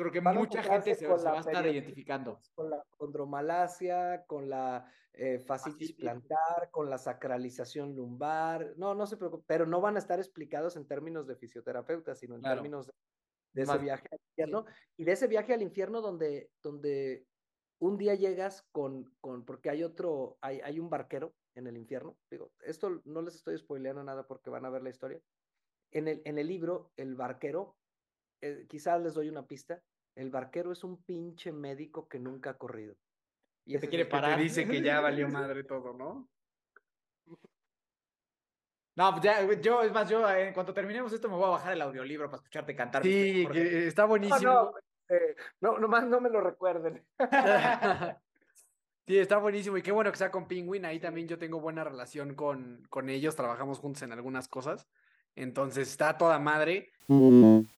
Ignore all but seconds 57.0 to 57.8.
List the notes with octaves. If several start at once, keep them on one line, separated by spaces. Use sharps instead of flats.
C#3
C3
B2
A2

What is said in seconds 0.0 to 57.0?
creo que mucha gente se, va a estar identificando. Con la condromalacia, con la eh, fascitis plantar, con la sacralización lumbar. No, no se preocupe, pero no van a estar explicados en términos de fisioterapeuta, sino en términos de, ese viaje al infierno. Y de ese viaje al infierno donde, donde un día llegas con, con porque hay otro, hay, hay un barquero en el infierno. Digo, esto no les estoy spoileando nada porque van a ver la historia en el, en el libro, el barquero, eh, quizás les doy una pista, el barquero es un pinche médico que nunca ha corrido. Y te quiere parar. Te dice que ya valió madre todo, ¿no? No, pues ya, yo, es más, yo en cuanto terminemos esto me voy a bajar el audiolibro para escucharte cantar. Sí, que está buenísimo. No, no, eh, no, nomás no me lo recuerden. sí, está buenísimo y qué bueno que sea con Penguin. Ahí también yo tengo buena relación con, con ellos, trabajamos juntos en algunas cosas. Entonces está toda madre.